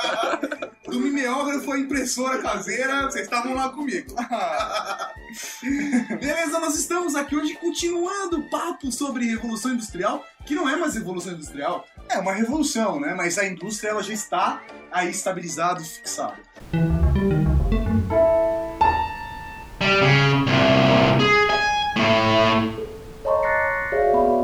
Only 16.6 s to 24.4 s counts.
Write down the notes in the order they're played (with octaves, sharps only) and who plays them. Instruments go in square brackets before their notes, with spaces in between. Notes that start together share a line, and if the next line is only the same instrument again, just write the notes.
[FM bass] E3
D2
C#2
G3
D#3
C#2
F1
A3
F#2
[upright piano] E4 A4
A5 A#5
[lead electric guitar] G3
C#3
C2 A#2
G#4
G#5
A2 A3
[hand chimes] A4
C#5 D#5 A5 A#5 C6 C#6
D6 F#6 A6 A#6 C7 C#7
F#4 G#4 C#5 D5 E5 F5
B3 F#4 D5 E5 B5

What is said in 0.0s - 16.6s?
Do mimeógrafo à impressora caseira, vocês estavam lá comigo. Beleza, nós estamos aqui hoje continuando o papo sobre Revolução Industrial, que não é mais Revolução Industrial, É uma revolução, né? Mas a indústria ela já está aí estabilizada e fixada.